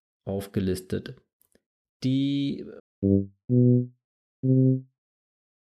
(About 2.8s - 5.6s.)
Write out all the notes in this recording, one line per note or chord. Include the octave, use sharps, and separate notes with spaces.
G2
B2
C3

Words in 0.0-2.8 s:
aufgelistet. Die